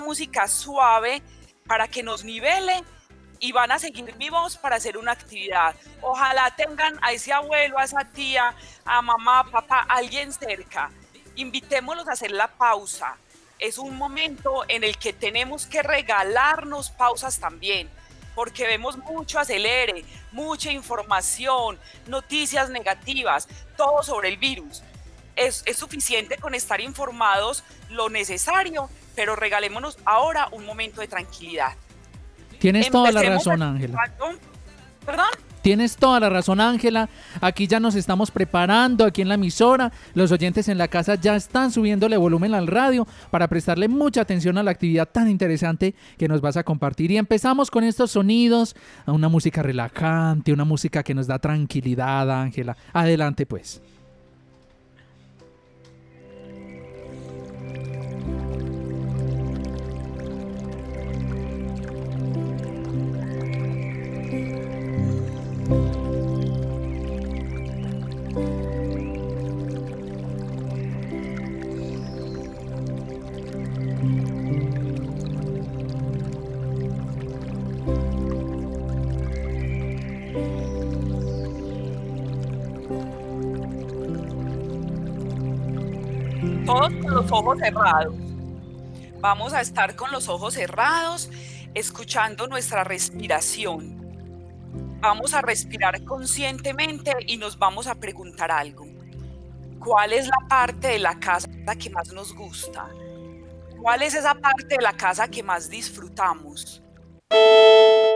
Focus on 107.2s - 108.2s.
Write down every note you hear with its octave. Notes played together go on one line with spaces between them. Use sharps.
A4 E5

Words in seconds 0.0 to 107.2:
música suave para que nos nivele y van a seguir vivos para hacer una actividad. Ojalá tengan a ese abuelo, a esa tía, a mamá, papá, alguien cerca. Invitémoslos a hacer la pausa. Es un momento en el que tenemos que regalarnos pausas también, porque vemos mucho acelere, mucha información, noticias negativas, todo sobre el virus. Es, es suficiente con estar informados lo necesario, pero regalémonos ahora un momento de tranquilidad. Tienes toda la razón, el- Ángela. ¿Perdón? Tienes toda la razón, Ángela. Aquí ya nos estamos preparando, aquí en la emisora. Los oyentes en la casa ya están subiéndole volumen al radio para prestarle mucha atención a la actividad tan interesante que nos vas a compartir. Y empezamos con estos sonidos, una música relajante, una música que nos da tranquilidad, Ángela. Adelante, pues. Los ojos cerrados. Vamos a estar con los ojos cerrados, escuchando nuestra respiración. Vamos a respirar conscientemente y nos vamos a preguntar algo. ¿Cuál es la parte de la casa que más nos gusta? ¿Cuál es esa parte de la casa que más disfrutamos?